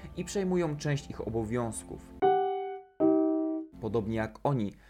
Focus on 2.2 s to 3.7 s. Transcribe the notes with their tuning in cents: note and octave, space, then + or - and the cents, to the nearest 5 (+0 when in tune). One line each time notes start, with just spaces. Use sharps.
G4 +0 F#5 +0
D#4 +40 G4 -20